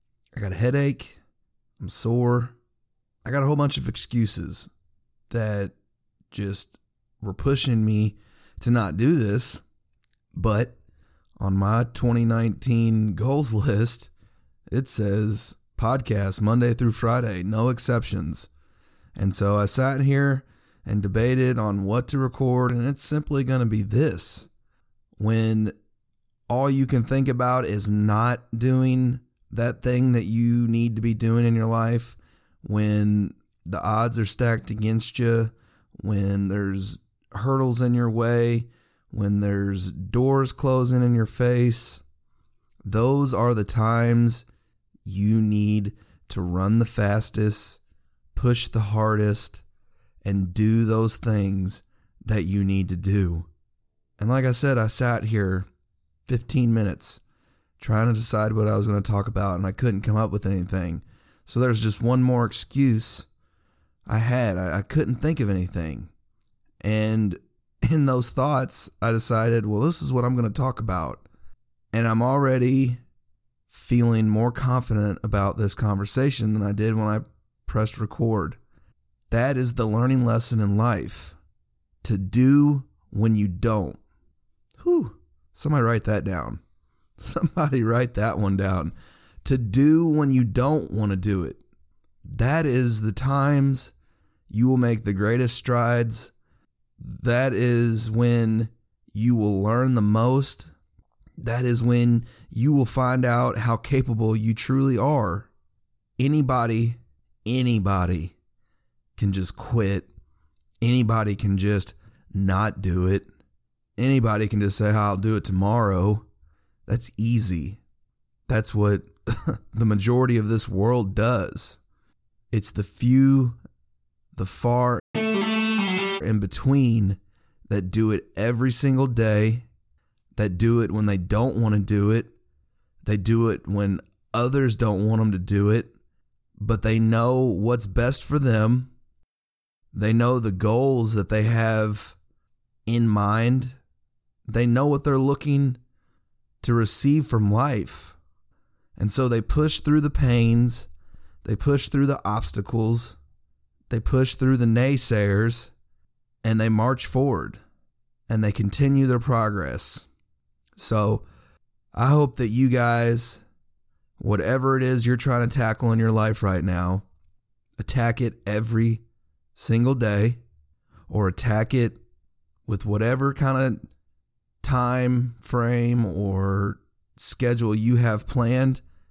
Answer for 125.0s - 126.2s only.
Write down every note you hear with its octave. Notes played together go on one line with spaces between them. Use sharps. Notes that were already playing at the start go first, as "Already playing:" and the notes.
A3
G3
A3
G3
F#3
G3